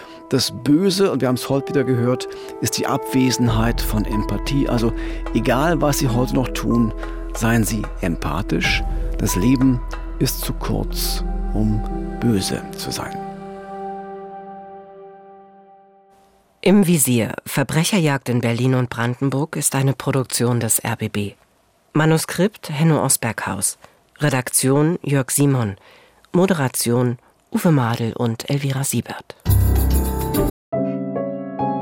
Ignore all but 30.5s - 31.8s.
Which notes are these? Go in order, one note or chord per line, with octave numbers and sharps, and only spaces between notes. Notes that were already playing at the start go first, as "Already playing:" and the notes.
C#3 G3 C4 E5
C#5
C#3 G3 C4 G#5